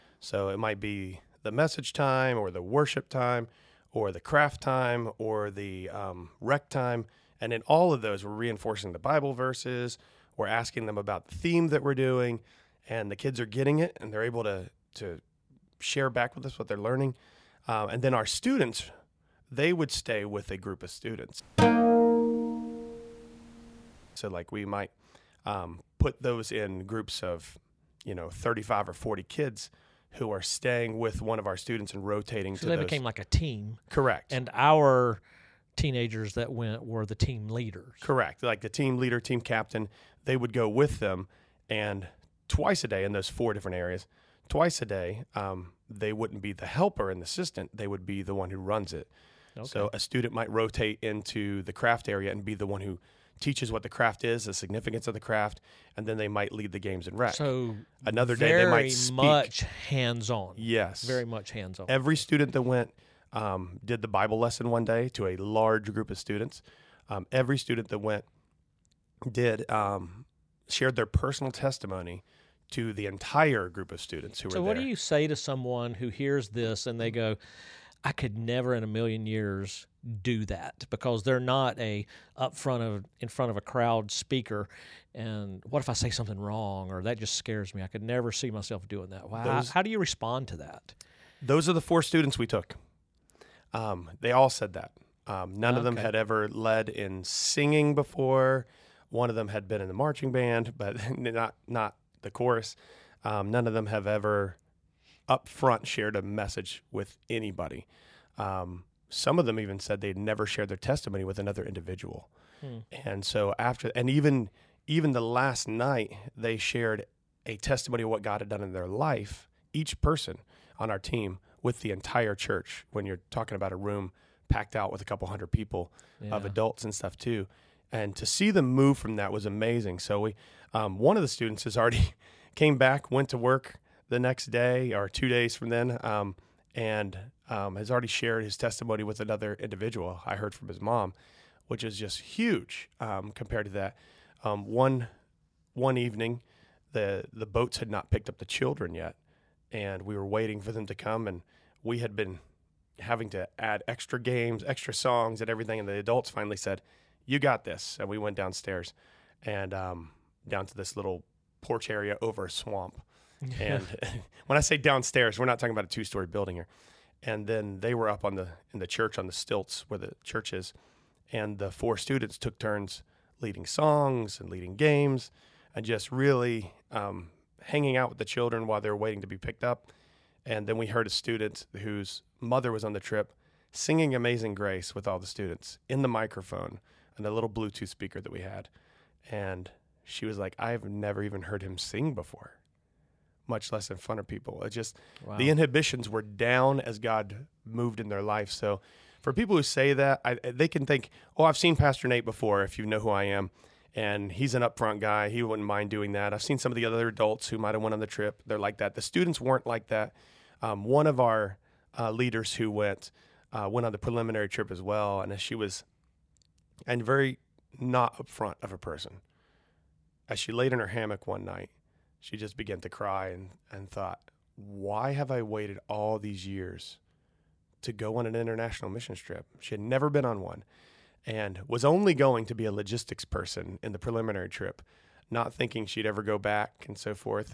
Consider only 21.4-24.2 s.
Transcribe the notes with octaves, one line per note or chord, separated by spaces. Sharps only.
A#3 D#4